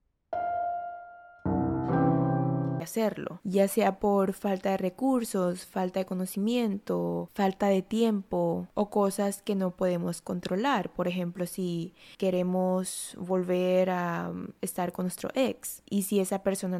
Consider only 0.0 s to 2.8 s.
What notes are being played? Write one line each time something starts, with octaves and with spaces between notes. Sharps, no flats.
F5
C2
C3 E3 C#4 G5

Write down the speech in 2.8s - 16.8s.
hacerlo, ya sea por falta de recursos, falta de conocimiento, falta de tiempo o cosas que no podemos controlar. Por ejemplo, si queremos volver a um, estar con nuestro ex y si esa persona